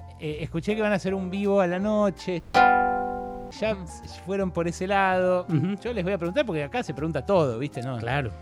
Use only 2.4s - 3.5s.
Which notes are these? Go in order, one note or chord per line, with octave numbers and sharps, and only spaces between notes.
G3 B3 F4